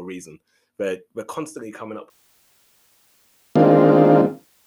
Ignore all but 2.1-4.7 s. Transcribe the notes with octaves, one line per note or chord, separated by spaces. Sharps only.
D#3 G#3 A#3 C4 D4 F4